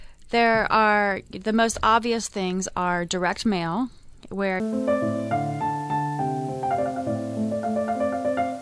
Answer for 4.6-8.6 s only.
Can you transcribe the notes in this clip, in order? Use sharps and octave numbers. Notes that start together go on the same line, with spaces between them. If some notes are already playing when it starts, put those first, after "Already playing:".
Already playing: A3
C4
D5
A2
D3 F5
D3 A5
D3 A5
C3 G5
C4
G5
F5
C4 D5
F5
F5
A2 D5
A3
D5
A3 F5
D5
F5
C4
D5
F5
C4 D5
F5